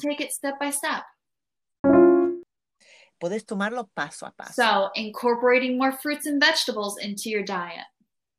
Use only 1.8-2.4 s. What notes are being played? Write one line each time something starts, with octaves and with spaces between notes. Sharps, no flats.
C#4 E4 F4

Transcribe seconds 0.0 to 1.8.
take it step by step.